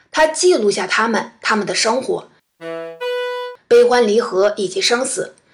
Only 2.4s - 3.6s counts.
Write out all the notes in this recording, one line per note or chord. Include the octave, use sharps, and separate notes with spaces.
E3
B4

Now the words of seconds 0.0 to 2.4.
他记录下他们、他们的生活。